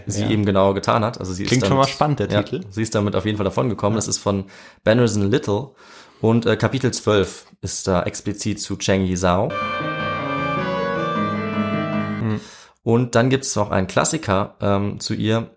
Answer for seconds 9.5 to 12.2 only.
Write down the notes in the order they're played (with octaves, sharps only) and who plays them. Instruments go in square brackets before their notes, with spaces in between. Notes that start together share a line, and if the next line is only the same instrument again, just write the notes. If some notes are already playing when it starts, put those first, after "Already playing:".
Already playing: [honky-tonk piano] G2 [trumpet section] C5 D5
[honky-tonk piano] G1
[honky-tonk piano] D#3 [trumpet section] C5 D5
[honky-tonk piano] G1
[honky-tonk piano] C#3 [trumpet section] C5 D5
[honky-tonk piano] E2
[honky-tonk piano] F#3 [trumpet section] B4 C#5
[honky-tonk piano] A#3
[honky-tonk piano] E3 [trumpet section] C5 D5
[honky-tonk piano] G#2
[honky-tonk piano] A3 [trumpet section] D5 E5
[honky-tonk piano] G#2
D#3
G#2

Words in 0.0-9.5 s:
was sie ja. eben genau getan hat. Also sie Klingt ist schon damit, mal spannend, der ja, Titel. Sie ist damit auf jeden Fall davon gekommen. Das ist von Bennerson Little und äh, Kapitel 12 ist da explizit zu Cheng Yizhao.